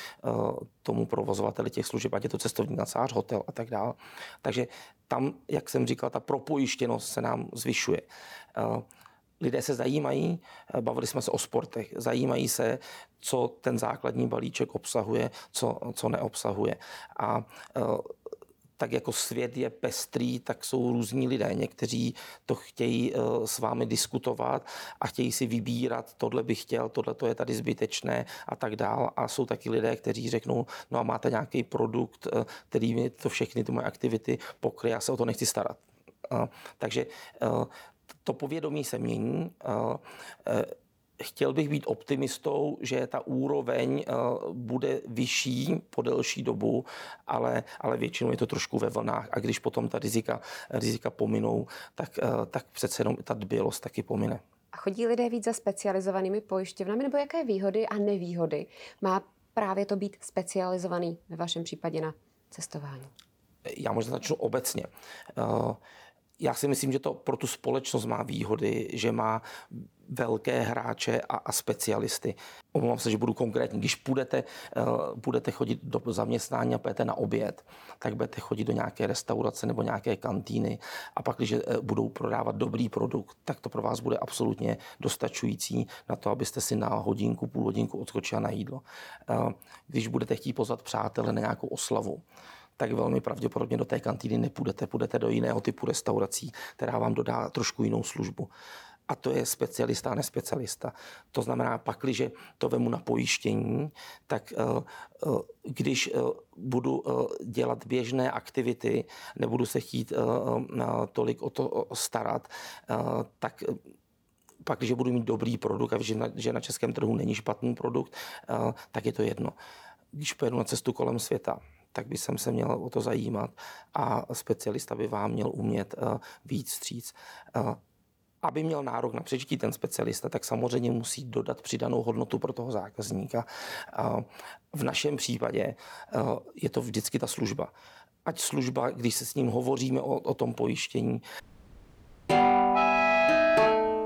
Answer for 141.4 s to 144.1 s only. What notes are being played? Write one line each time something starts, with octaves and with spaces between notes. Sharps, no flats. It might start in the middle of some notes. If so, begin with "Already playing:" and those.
G3 B3 F5
E5 G#5
D#4
A3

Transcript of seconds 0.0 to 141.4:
uh, tomu provozovateli těch služeb, ať je to cestovní kancelář, hotel a tak dále. Takže tam, jak jsem říkal, ta propojištěnost se nám zvyšuje. Uh, lidé se zajímají, eh, bavili jsme se o sportech, zajímají se, co ten základní balíček obsahuje, co, co neobsahuje. A tak jako svět je pestrý, tak jsou různí lidé. Někteří to chtějí s vámi diskutovat a chtějí si vybírat, tohle bych chtěl, tohle to je tady zbytečné a tak dál. A jsou taky lidé, kteří řeknou, no a máte nějaký produkt, který mi to všechny ty moje aktivity pokryje, já se o to nechci starat. Takže to povědomí se mění. Chtěl bych být optimistou, že ta úroveň bude vyšší po delší dobu, ale, ale většinou je to trošku ve vlnách. A když potom ta rizika, rizika pominou, tak, tak přece jenom ta dbělost taky pomine. A chodí lidé víc za specializovanými pojišťovnami, nebo jaké výhody a nevýhody má právě to být specializovaný ve vašem případě na cestování? Já možná začnu obecně já si myslím, že to pro tu společnost má výhody, že má velké hráče a, a specialisty. Omlouvám se, že budu konkrétní. Když budete, uh, budete chodit do zaměstnání a půjdete na oběd, tak budete chodit do nějaké restaurace nebo nějaké kantýny a pak, když uh, budou prodávat dobrý produkt, tak to pro vás bude absolutně dostačující na to, abyste si na hodinku, půl hodinku odskočila na jídlo. Uh, když budete chtít pozvat přátele na nějakou oslavu, tak velmi pravděpodobně do té kantýny nepůjdete, půjdete do jiného typu restaurací, která vám dodá trošku jinou službu. A to je specialista a nespecialista. To znamená, pakliže to vemu na pojištění, tak eh, eh, když eh, budu dělat běžné aktivity, nebudu se chtít tolik o to starat, tak pak, když budu mít dobrý produkt a že na, že na českém trhu není špatný produkt, tak je to jedno. Když pojedu na cestu kolem světa, tak by jsem se měl o to zajímat a specialista by vám měl umět víc stříc. Aby měl nárok na přežití ten specialista, tak samozřejmě musí dodat přidanou hodnotu pro toho zákazníka. V našem případě je to vždycky ta služba ať služba, když se s ním hovoříme o, o tom pojištění,